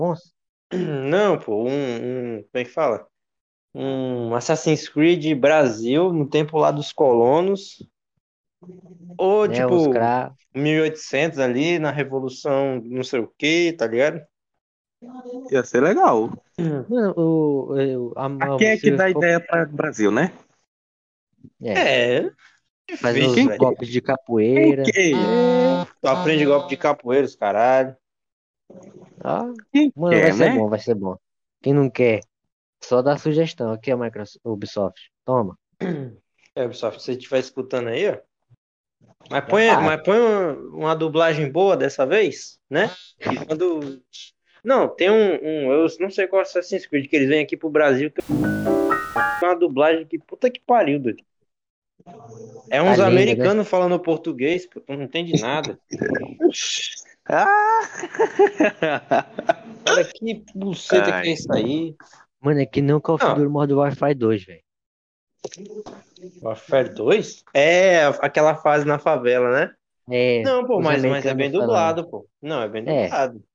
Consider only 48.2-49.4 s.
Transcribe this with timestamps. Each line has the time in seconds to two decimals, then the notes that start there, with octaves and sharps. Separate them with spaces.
48.29 B1 B2 D3
48.42 G#1 F#6
48.65 D4 E4 G4 C#5 E5
48.89 D#6 E6 F#6 A#6
49.16 G#5 D6 F6 G6 G#6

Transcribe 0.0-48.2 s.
Nossa, Não, pô, um, um, como é que fala? um Assassin's Creed Brasil, no tempo lá dos colonos. Ou, né? tipo, Os cra... 1800 ali, na Revolução não sei o que, tá ligado? Ia ser legal. Mano, o, o, a, a, Quem é que dá for- ideia para o Brasil, né? É, É. faz uns golpes de capoeira. Quem? Tu aprende golpe de capoeira, os caralho. Ah, Quem mano, quer, vai ser né? bom, vai ser bom. Quem não quer, só dá sugestão. Aqui é a Microsoft, Ubisoft. Toma. É, Ubisoft, se você estiver escutando aí, ó. Mas põe, Ah. mas põe uma, uma dublagem boa dessa vez, né? E quando. Não, tem um, um. Eu não sei qual é o Assassin's Creed, que eles vêm aqui pro Brasil, que